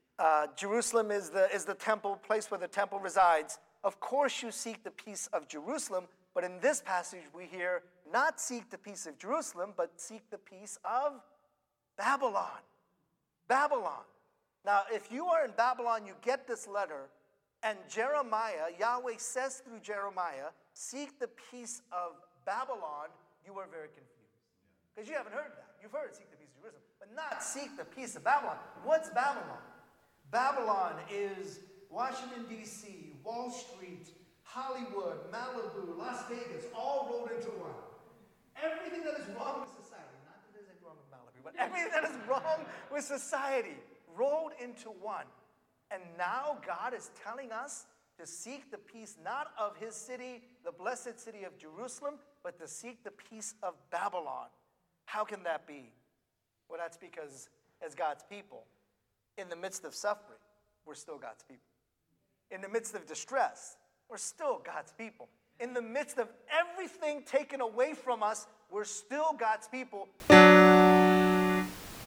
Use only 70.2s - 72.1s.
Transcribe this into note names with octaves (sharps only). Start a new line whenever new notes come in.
F#3 D4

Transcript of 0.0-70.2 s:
Uh, Jerusalem is the, is the temple, place where the temple resides. Of course, you seek the peace of Jerusalem, but in this passage, we hear not seek the peace of Jerusalem, but seek the peace of Babylon. Babylon. Now, if you are in Babylon, you get this letter, and Jeremiah, Yahweh says through Jeremiah, seek the peace of Babylon you are very confused. Because you haven't heard that. You've heard seek the peace of Jerusalem, but not seek the peace of Babylon. What's Babylon? Babylon is Washington, D.C., Wall Street, Hollywood, Malibu, Las Vegas, all rolled into one. Everything that is wrong with society, not that there's anything wrong with Malibu, but everything that is wrong with society rolled into one. And now God is telling us to seek the peace not of his city, the blessed city of Jerusalem, but to seek the peace of Babylon. How can that be? Well, that's because as God's people, in the midst of suffering, we're still God's people. In the midst of distress, we're still God's people. In the midst of everything taken away from us, we're still God's people.